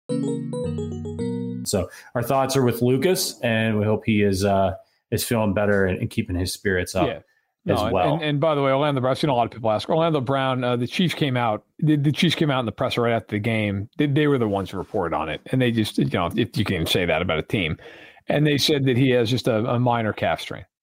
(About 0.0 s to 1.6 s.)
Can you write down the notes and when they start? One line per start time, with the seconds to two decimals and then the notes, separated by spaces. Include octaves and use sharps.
0.09 C#3 E3 A#3 C#4 B4
0.23 G#4
0.28 A#4
0.53 B4
0.64 F#2 D#3 A#3 A#4
0.78 G#4
0.92 F#4
1.05 G#4
1.19 A#2 F#3 B3 A#4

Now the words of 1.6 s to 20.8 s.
So our thoughts are with Lucas, and we hope he is uh, is feeling better and, and keeping his spirits up Yeah. as No, well. And, and by the way, Orlando Brown, I've seen a lot of people ask Orlando Brown. Uh, the Chiefs came out. The, the Chiefs came out in the presser right after the game. They, they were the ones who reported on it, and they just you know if you can even say that about a team, and they said that he has just a, a minor calf strain.